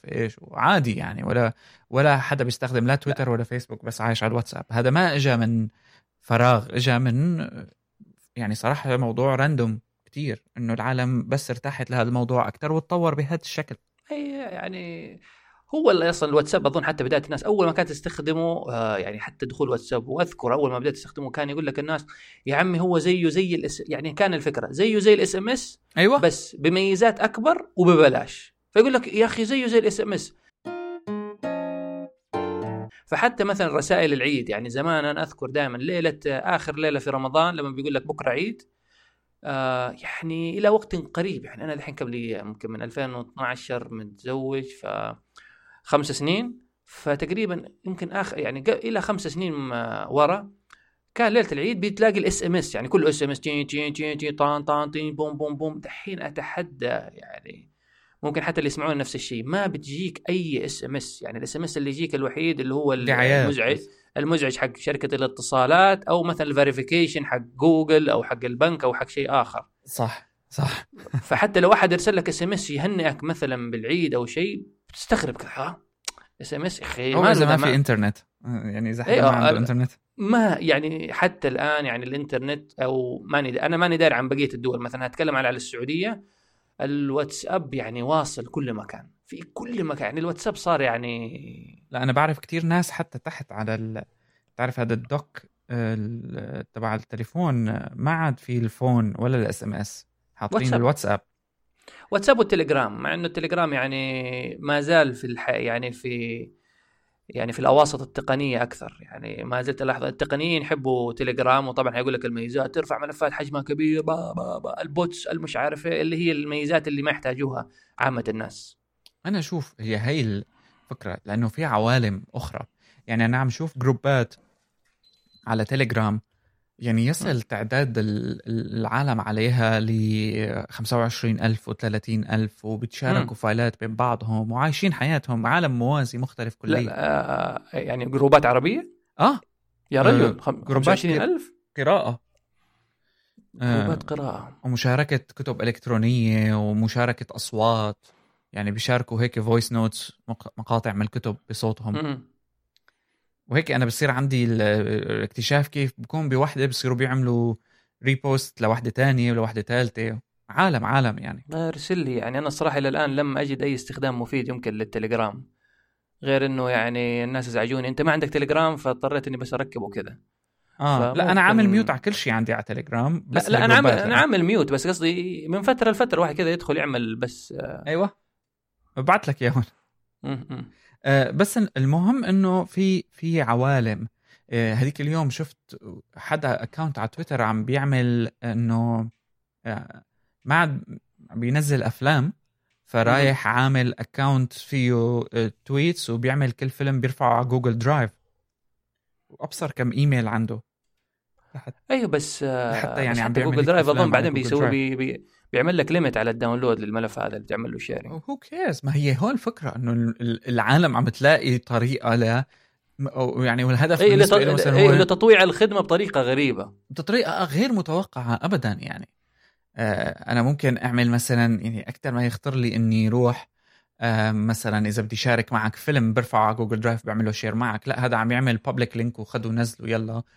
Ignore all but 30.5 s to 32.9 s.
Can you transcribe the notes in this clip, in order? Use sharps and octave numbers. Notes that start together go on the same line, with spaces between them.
D#4 F4
G#3
F3 C#4 C#5 D#5
F#2 D4 F4 A4 G5 A#5
A2 F#3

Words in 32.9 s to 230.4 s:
فحتى مثلا رسائل العيد يعني زمان أنا أذكر دائما ليلة آخر ليلة في رمضان لما بيقول لك بكرة عيد. آه يعني إلى وقت قريب يعني أنا الحين قبل ممكن من 2012 متزوج ف خمس سنين. فتقريبا يمكن اخر يعني إلى خمس سنين ورا كان ليلة العيد بتلاقي ال SMS يعني كله SMS تي تي تي تي طان طان تي بوم بوم بوم دحين أتحدى يعني ممكن حتى اللي يسمعون نفس الشيء. ما بتجيك أي SMS يعني ال SMS اللي يجيك الوحيد اللي هو المزعج المزعج حق شركة الاتصالات أو مثلا ال verification حق جوجل أو حق البنك أو حق شيء آخر. صح صح. فحتى لو أحد إرسل لك SMS يهنئك مثلا بالعيد أو شيء بتستغرب كذا ها؟ SMS. أخي ما إذا ما في إنترنت. يعني إذا حد ما عنده إنترنت. ما يعني حتى الآن يعني الإنترنت أو ماني أنا ماني داري عن بقية الدول. مثلا هتكلم على السعودية الواتساب يعني واصل كل مكان في كل مكان. يعني الواتساب صار يعني لا أنا بعرف كثير ناس حتى تحت على ال... تعرف هذا ال dock تبع التليفون ما عاد في ال phone ولا ال SMS. حاطين الواتساب. واتساب والتليجرام مع إنه التليجرام يعني ما زال في الح... يعني في يعني في الأواسط التقنية أكثر. يعني ما زلت ألاحظ التقنيين يحبوا تليجرام وطبعا حيقول لك الميزات ترفع ملفات حجمها كبير با با با ال bots المش عارف إيه، اللي هي الميزات اللي ما يحتاجوها عامة الناس. أنا أشوف هي هي الفكرة لأنه في عوالم أخرى. يعني أنا عم شوف جروبات على تيليجرام يعني يصل تعداد العالم عليها ل 25000 و 30000 وبتشاركوا فايلات بين بعضهم وعايشين حياتهم عالم موازي مختلف كليا لا, لا آه يعني جروبات عربية؟ آه. يا رجل 25000 قراءة. جروبات آه. قراءة. ومشاركة كتب إلكترونية ومشاركة أصوات. يعني بيشاركوا هيك voice notes مقاطع من الكتب بصوتهم. وهيك أنا بصير عندي الاكتشاف كيف بكون بوحدة بصيروا بيعملوا repost لوحدة تانية ولوحدة ثالثه عالم عالم يعني. أرسل لي يعني أنا الصراحة إلى الآن لم أجد أي استخدام مفيد يمكن للتليجرام. غير إنه يعني الناس ازعجوني أنت ما عندك تليجرام فاضطريت إني بس أركبه كذا آه لا أنا عامل mute على كل شيء عندي على تليجرام بس لا, لا أنا عامل أنا عامل mute بس قصدي من فترة لفترة واحد كذا يدخل يعمل بس آه. أيوه. ببعث لك اياهم بس المهم إنه في في عوالم. آه هذيك اليوم شفت حدا account على تويتر عم بيعمل إنه آه ما عاد بينزل أفلام فرايح عامل account فيه tweets آه، وبيعمل كل فيلم بيرفعه على Google Drive وأبصر كم ايميل عنده. أيوه بس آه، حتى يعني عم جوجل درايف أظن بعدين بيسوي بي بي بيعمل لك ليميت على الداونلود للملف هذا اللي بتعمل له شيرنج هو كيرز ما هي هون الفكرة إنه العالم عم بتلاقي طريقة ل يعني والهدف أي بالنسبة له مثلا هو لتطويع الخدمة بطريقة غريبة. بطريقه غير متوقعة ابدا يعني. آه أنا ممكن أعمل مثلا يعني أكثر ما يخطر لي إني روح آه مثلا إذا بدي شارك معك فيلم برفعه على جوجل درايف بعمله share معك لا هذا عم يعمل public link وخذوا نزلوا يلا